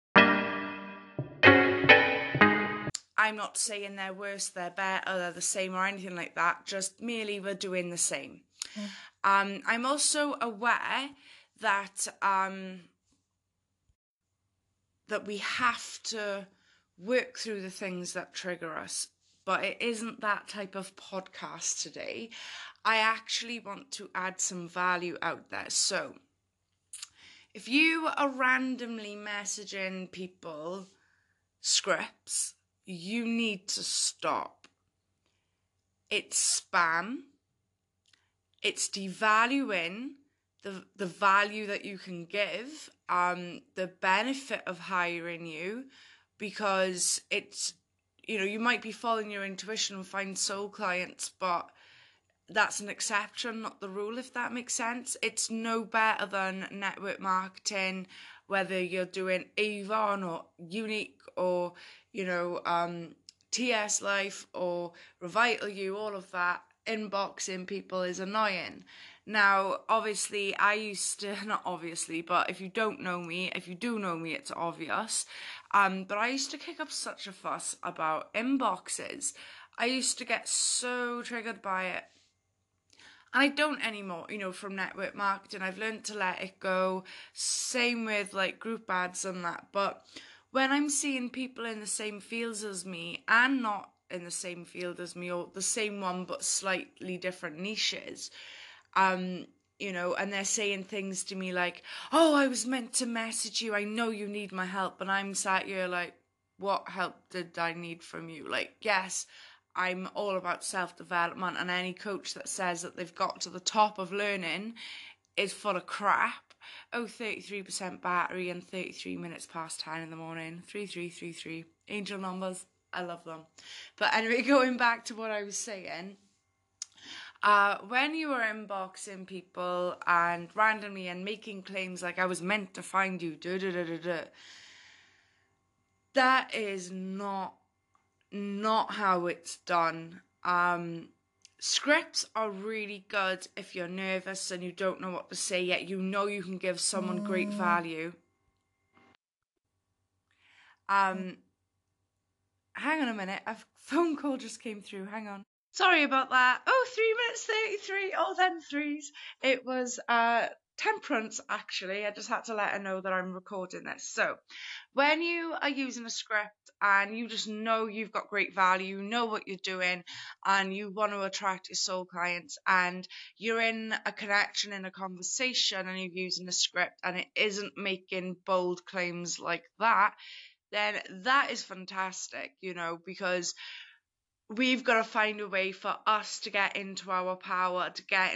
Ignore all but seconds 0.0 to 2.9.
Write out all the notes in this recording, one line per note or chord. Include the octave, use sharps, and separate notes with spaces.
G3 A#3 D4 D#5 E5
C#4 F#4 G#4 C5 D#5
A4 B4 D5 D#5 G5 G#5
G#3 D#4 G#4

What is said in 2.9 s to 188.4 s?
I'm not saying they're worse, they're better, they're the same, or anything like that. Just merely we're doing the same. Mm. Um, I'm also aware that um, that we have to work through the things that trigger us but it isn't that type of podcast today. I actually want to add some value out there. So, if you are randomly messaging people scripts, you need to stop. It's spam. It's devaluing the the value that you can give, um, the benefit of hiring you, because it's you know, you might be following your intuition and find soul clients, but that's an exception, not the rule, if that makes sense. It's no better than network marketing, whether you're doing Avon or Younique or, you know, um, TS Life or Revital U, all of that. Inboxing people is annoying. Now, obviously, I used to, not obviously, but if you don't know me, if you do know me, it's obvious. Um, but I used to kick up such a fuss about inboxes. I used to get so triggered by it. And I don't anymore, you know, from network marketing. I've learned to let it go. Same with like group ads and that. But when I'm seeing people in the same fields as me and not in the same field as me or the same one but slightly different niches, um, you know, and they're saying things to me like, "Oh, I was meant to message you. I know you need my help," and I'm sat here like, "What help did I need from you?" Like, yes, I'm all about self development, and any coach that says that they've got to the top of learning is full of crap. Oh, 33% battery and 33 minutes past 10 in the morning. 3333. Angel numbers. I love them. But anyway, going back to what I was saying uh, when you were inboxing people and randomly and making claims like I was meant to find you, da da da da da, that is not not how it's done. Um, scripts are really good if you're nervous and you don't know what to say yet. You know you can give someone mm. great value. Um, hang on a minute. A phone call just came through. Hang on. Sorry about that. Oh, three minutes 33. Oh, then threes. It was, uh, Temperance, actually. I just had to let her know that I'm recording this. So, when you are using a script and you just know you've got great value, you know what you're doing, and you want to attract your soul clients, and you're in a connection, in a conversation, and you're using a script, and it isn't making bold claims like that, then that is fantastic, you know, because we've got to find a way for us to get into our power, to get